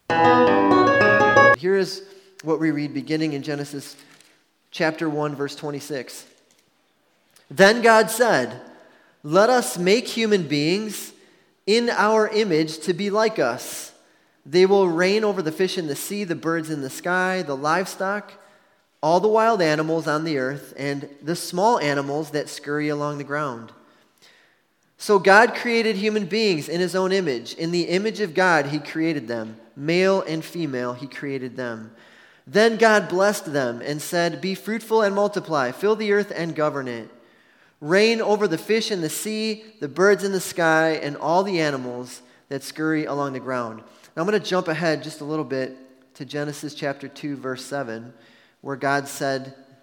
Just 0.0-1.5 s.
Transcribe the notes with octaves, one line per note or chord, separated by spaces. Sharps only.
E3
B3
G2
F#4
C#5
G#3
G#4
C#5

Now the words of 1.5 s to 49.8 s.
Here is what we read beginning in Genesis chapter 1, verse 26. Then God said, Let us make human beings in our image to be like us. They will reign over the fish in the sea, the birds in the sky, the livestock, all the wild animals on the earth, and the small animals that scurry along the ground. So God created human beings in his own image. In the image of God, he created them. Male and female, he created them. Then God blessed them and said, Be fruitful and multiply, fill the earth and govern it. Reign over the fish in the sea, the birds in the sky, and all the animals that scurry along the ground. Now I'm going to jump ahead just a little bit to Genesis chapter 2, verse 7, where God said